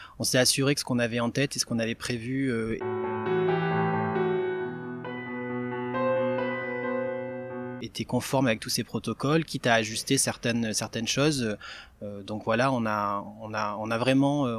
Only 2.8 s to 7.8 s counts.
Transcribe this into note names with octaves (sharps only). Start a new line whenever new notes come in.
A2 F#4
A2
E3 F#4
E3 G4
A2
A2
E3 F#4
E3
B2
B2
B2 B4
B2
B2
B2
B2 C5
B2
B2 B4
B2
B2 C5
B2
B2
B2